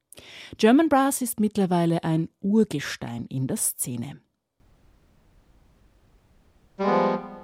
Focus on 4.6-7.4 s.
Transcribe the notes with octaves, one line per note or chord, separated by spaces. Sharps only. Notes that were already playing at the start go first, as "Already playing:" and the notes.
F3 G3 G#3 B3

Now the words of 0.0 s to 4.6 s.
German Brass ist mittlerweile ein Urgestein in der Szene.